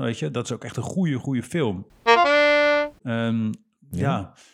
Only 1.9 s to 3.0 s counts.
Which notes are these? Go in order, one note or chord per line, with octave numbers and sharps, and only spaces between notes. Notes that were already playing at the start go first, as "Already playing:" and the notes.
A#3
F4
D4